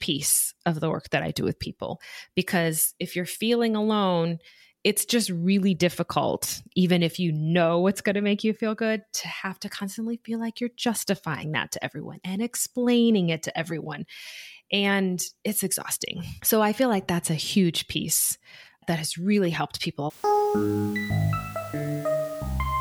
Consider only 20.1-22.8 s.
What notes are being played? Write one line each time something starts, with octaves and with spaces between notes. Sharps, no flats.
G#4
G#2
B6
G#1
E6
E5
D3
D#5
C2
C6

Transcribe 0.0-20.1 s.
piece of the work that I do with people because if you're feeling alone, it's just really difficult, even if you know what's going to make you feel good, to have to constantly feel like you're justifying that to everyone and explaining it to everyone and it's exhausting. So I feel like that's a huge piece that has really helped people